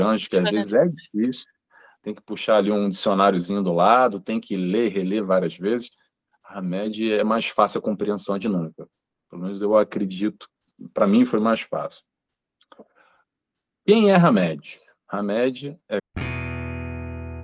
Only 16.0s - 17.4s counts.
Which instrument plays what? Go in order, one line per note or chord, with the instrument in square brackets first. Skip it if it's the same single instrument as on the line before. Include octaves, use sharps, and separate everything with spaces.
[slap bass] E2 B2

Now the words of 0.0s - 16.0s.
Anjos, que às vezes é difícil, tem que puxar ali um dicionáriozinho do lado, tem que ler, reler várias vezes. A MED é mais fácil a compreensão dinâmica. Pelo menos eu acredito, para mim foi mais fácil. Quem é Hamed? Hamed é